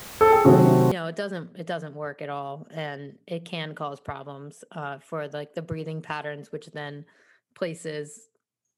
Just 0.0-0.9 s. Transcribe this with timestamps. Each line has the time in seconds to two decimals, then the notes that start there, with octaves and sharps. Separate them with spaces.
0.21 A4
0.32 G#4
0.45 C3 D#3 F#3 A3 C4 F#4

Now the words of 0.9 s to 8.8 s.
know it doesn't it doesn't work at all, and it can cause problems uh, for like the breathing patterns, which then places